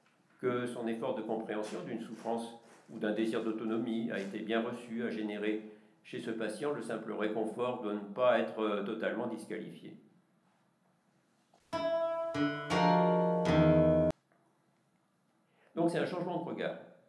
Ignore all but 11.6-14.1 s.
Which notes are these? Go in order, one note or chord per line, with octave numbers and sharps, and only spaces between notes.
E4
D3
F3 G#3 F4 F#4 A#4 D5
E2 D#3